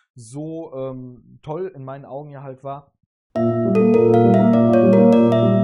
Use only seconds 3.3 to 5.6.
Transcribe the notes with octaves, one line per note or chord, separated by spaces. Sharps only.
A#2 E5
A#2
G3
A#3 A4
A#2 A#4
A#2 F5
G3
E5
A#3
A#2 D5
A#2
C#5
G3
A#3 A#4
A#2 D5
A#2 E5
G3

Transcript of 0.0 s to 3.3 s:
so ähm, toll in meinen Augen ja halt war,